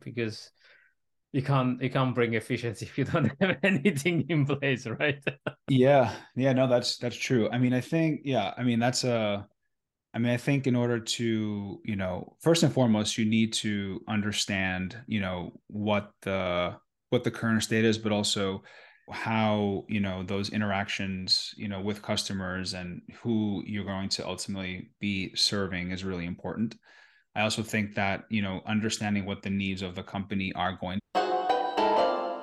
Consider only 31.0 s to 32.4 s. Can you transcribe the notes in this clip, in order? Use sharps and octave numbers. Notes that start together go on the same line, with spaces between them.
F4 F#4 G#4 C5 F#5
B4 G5
G#3 E4 A4 A#4
C4 F4 D5 F5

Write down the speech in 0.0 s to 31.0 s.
Because you can't you can't bring efficiency if you don't have anything in place right? Yeah yeah no that's that's true. I mean i think yeah i mean that's a i mean i think in order to you know first and foremost you need to understand you know what the what the current state is but also how you know those interactions you know with customers and who you're going to ultimately be serving is really important I also think that, you know, understanding what the needs of the company are going